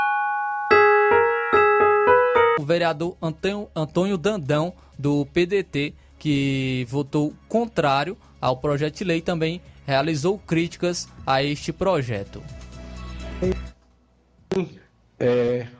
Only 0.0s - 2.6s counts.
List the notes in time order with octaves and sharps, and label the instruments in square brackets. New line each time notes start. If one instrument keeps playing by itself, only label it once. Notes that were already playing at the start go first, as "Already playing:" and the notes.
Already playing: [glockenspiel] G#5 C#6 F#6
[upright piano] G#4 [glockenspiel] E6 G#6 B6 E7
[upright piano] A#4
[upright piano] G#4 [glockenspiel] E6 G#6 B6 E7
[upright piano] G#4
B4
[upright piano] A#4 [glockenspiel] D#6 A#6 C#7 F#7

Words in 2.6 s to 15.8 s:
o vereador Antônio Dandão, do PDT, que votou contrário ao projeto de lei, também realizou críticas a este projeto. É,